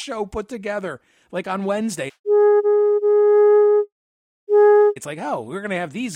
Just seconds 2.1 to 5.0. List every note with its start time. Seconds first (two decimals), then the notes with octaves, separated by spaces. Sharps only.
2.27 G#4
2.63 G#4
3.01 G#4
4.50 G#4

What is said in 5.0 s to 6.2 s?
it's like, "Oh, we're going to have these